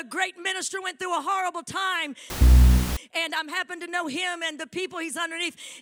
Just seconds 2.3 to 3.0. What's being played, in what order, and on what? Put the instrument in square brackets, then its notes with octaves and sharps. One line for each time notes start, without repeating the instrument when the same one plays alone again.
[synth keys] B1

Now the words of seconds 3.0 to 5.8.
and I'm happen to know him and the people he's underneath.